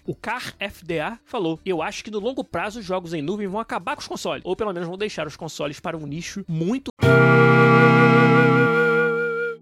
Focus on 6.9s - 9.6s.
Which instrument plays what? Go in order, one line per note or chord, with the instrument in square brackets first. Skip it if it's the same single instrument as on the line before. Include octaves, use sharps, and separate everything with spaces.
[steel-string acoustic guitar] C3 [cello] E3 A#3 [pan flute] A#4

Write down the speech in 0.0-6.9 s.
O Car FDA falou: Eu acho que no longo prazo os jogos em nuvem vão acabar com os consoles, ou pelo menos vão deixar os consoles para um nicho muito